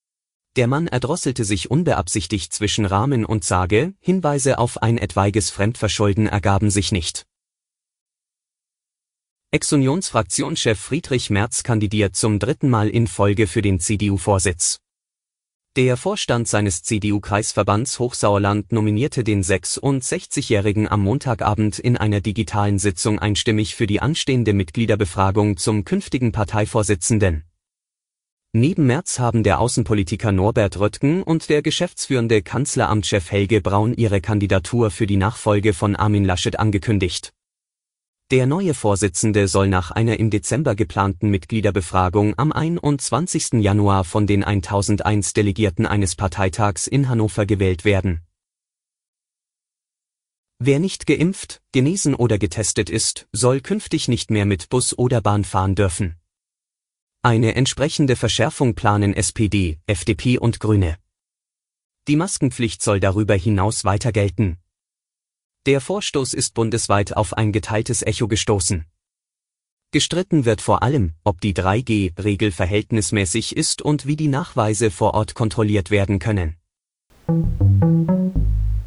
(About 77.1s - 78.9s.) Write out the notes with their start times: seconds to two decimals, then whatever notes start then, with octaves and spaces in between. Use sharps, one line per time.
77.29 E3
77.44 D1
77.61 G2
77.82 E3
78.09 F#3
78.36 G#1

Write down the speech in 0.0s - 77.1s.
Der Mann erdrosselte sich unbeabsichtigt zwischen Rahmen und Sage, Hinweise auf ein etwaiges Fremdverschulden ergaben sich nicht. Ex-Unionsfraktionschef Friedrich Merz kandidiert zum dritten Mal in Folge für den CDU-Vorsitz. Der Vorstand seines CDU-Kreisverbands Hochsauerland nominierte den 66-Jährigen am Montagabend in einer digitalen Sitzung einstimmig für die anstehende Mitgliederbefragung zum künftigen Parteivorsitzenden. Neben Merz haben der Außenpolitiker Norbert Röttgen und der geschäftsführende Kanzleramtschef Helge Braun ihre Kandidatur für die Nachfolge von Armin Laschet angekündigt. Der neue Vorsitzende soll nach einer im Dezember geplanten Mitgliederbefragung am 21. Januar von den 1001 Delegierten eines Parteitags in Hannover gewählt werden. Wer nicht geimpft, genesen oder getestet ist, soll künftig nicht mehr mit Bus oder Bahn fahren dürfen. Eine entsprechende Verschärfung planen SPD, FDP und Grüne. Die Maskenpflicht soll darüber hinaus weiter gelten. Der Vorstoß ist bundesweit auf ein geteiltes Echo gestoßen. Gestritten wird vor allem, ob die 3G-Regel verhältnismäßig ist und wie die Nachweise vor Ort kontrolliert werden können.